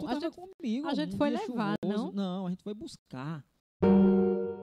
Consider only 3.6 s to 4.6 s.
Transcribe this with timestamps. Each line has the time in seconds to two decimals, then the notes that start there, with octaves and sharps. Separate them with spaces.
3.83 G3 F#4 A#4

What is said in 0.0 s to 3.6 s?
Tu A gente, comigo. a gente foi levar, chuvoso. não? Não, a gente foi buscar,